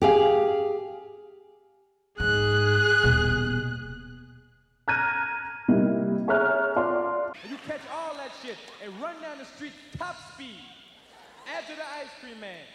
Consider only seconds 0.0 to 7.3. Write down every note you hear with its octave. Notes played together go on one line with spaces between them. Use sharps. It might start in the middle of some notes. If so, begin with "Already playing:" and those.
G4 G#4 F5
G#2 G#4 F#6
D#1 B2
A#5 F6 F#6 G#6 A#6 D#7
C3 G3 A#3 D#4 E4
G#4 C#5 E5 A#5 F6 F#6
F4 D5 C6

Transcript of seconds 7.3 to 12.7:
And you catch all that shit and run down the street top speed after the ice cream man.